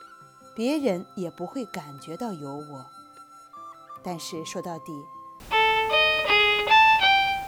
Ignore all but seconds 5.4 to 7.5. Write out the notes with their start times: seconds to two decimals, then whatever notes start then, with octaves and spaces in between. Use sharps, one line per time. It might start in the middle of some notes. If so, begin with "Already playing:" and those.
5.51 A4
5.90 D#5
6.26 G#4
6.68 A5
7.01 G5